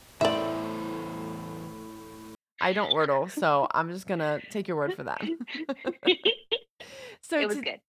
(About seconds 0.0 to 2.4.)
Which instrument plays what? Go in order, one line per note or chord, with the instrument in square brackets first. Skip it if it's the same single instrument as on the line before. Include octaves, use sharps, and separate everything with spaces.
[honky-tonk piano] A2 [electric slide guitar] E3 B3 C5 [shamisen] D5 E5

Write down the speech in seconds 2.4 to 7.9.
I don't Wordle, so I'm just going to take your word for that. so it was to- good.